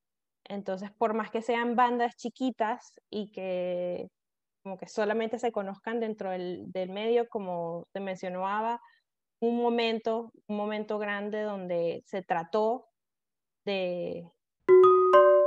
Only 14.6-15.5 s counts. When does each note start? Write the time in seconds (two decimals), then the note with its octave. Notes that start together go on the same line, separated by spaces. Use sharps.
14.69 F#4
14.84 D#6
15.13 D5 C6